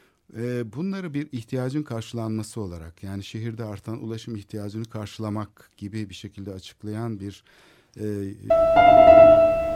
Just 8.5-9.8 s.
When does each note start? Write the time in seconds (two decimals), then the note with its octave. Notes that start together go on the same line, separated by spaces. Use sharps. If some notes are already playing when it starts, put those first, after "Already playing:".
Already playing: E5
8.76 F5
8.86 E5
8.97 E5
9.07 E5
9.18 E5